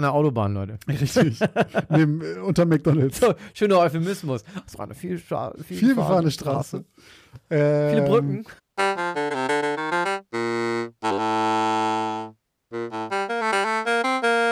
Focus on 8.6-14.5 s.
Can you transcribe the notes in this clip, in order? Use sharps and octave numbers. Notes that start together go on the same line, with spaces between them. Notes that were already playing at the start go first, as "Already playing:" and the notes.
G3
F3
D3
D3
C3
D3
D3
D#3
F3
G3
A#2
A2
G2
A2
A#2
A2
G3
A#3
A3
G3
A3
A#3
C4
A#3